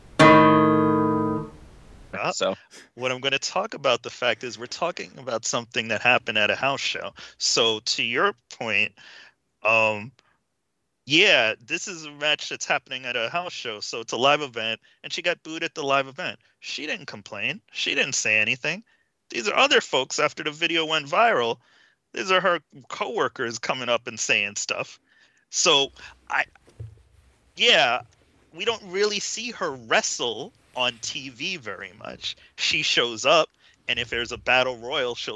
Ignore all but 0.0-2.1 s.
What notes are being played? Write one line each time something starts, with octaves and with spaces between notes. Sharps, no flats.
A2 D#3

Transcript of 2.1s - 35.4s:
talk about. So What I'm going to talk about the fact is we're talking about something that happened at a house show. So to your point, um, yeah, this is a match that's happening at a house show. So it's a live event, and she got booed at the live event. She didn't complain. She didn't say anything. These are other folks after the video went viral. These are her coworkers coming up and saying stuff. So I, yeah, we don't really see her wrestle on TV very much. She shows up, and if there's a battle royal, she'll